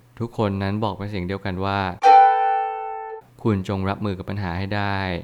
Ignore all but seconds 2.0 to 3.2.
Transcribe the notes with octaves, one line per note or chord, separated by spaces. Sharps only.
A4 B4 G5 D6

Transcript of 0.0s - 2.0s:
ทุกคนนั้นบอกเป็นเสียงเดียวกันว่า